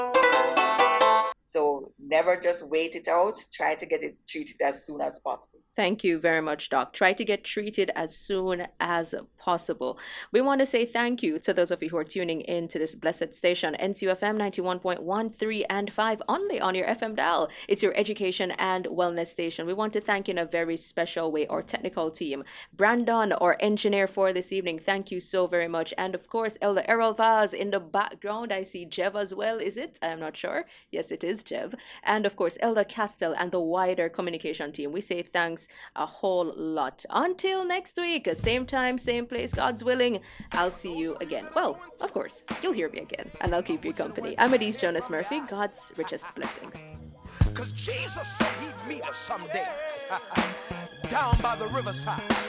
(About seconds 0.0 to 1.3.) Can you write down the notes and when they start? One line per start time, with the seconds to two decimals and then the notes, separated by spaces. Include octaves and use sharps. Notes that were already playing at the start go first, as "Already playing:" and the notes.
Already playing: B3
0.14 E3 C5
0.23 B4
0.32 C3 A4 C5
0.57 A3 F#4 A4
0.78 A3 G4 B4
1.01 A3 A4 C5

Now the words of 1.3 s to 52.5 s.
So never just wait it out. Try to get it treated as soon as possible. Thank you very much, Doc. Try to get treated as soon as possible. We want to say thank you to those of you who are tuning in to this blessed station, NCUFM 91.13 and 5, only on your FM dial. It's your education and wellness station. We want to thank in a very special way our technical team. Brandon, our engineer for this evening, thank you so very much. And of course, Elder Errol Vaz in the background. I see Jev as well, is it? I'm not sure. Yes, it is Jev. And of course, Elder Castell and the wider communication team. We say thanks a whole lot. Until next week, same time, same place, God's willing, I'll see you again. Well, of course, you'll hear me again, and I'll keep you company. I'm Adise Jonas Murphy, God's richest blessings. Cause Jesus said he'd meet us someday down by the riverside.